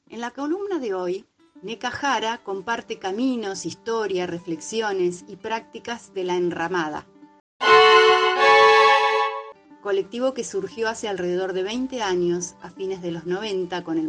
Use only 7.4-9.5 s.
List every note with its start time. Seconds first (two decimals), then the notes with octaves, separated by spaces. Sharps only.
7.62 F#4 A4 C6 F#6
8.38 A4 C#5 G#5 A5 B5 C#6